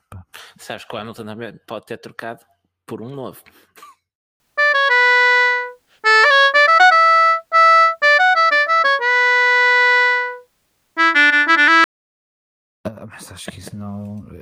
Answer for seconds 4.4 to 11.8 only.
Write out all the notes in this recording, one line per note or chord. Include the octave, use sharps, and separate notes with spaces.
D5
C#5
B4
A4
D5
C#5
D5
E5
F#5
E5
E5
D5
F#5
E5
D5
E5
C#5
B4
E4
D4
D4
E4
D4
E4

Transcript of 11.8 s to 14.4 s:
Ah, mas acho que isso não.